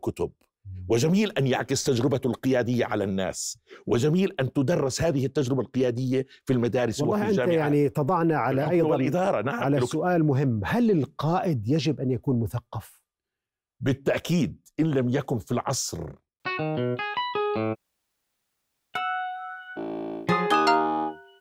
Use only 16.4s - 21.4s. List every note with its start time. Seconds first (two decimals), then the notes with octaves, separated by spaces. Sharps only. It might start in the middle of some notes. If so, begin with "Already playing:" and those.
16.46 F#4
16.59 D#3
16.77 B2
16.99 G#4
17.17 B5
17.35 G#4
17.56 A2
18.95 F#5 E6
19.76 A1
20.29 F3 F#3 G#4 A5 C6 D#6
20.50 D#2 G4 G#5 D#6 F#6 G7
20.67 F5 A#5 F6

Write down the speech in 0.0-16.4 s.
كتب. وجميل أن يعكس تجربته القيادية على الناس. وجميل أن تدرس هذه التجربة القيادية في المدارس والله وفي أنت الجامعات. يعني تضعنا على أيضا والإدارة نعم على سؤال مهم. هل القائد يجب أن يكون مثقف؟ بالتأكيد إن لم يكن في العصر